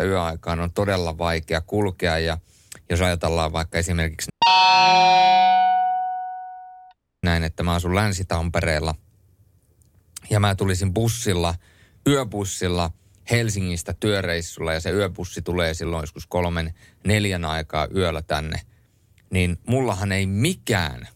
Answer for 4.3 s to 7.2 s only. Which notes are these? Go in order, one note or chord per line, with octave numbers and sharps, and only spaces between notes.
F#5 A#5